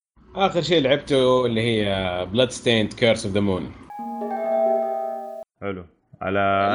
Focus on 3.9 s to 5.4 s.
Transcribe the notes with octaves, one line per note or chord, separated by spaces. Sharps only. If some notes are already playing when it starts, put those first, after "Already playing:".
Already playing: G#5
A#3
G#4 D#5
G5
E5
A#3 D#5
E5
G4 G5
E5
D#5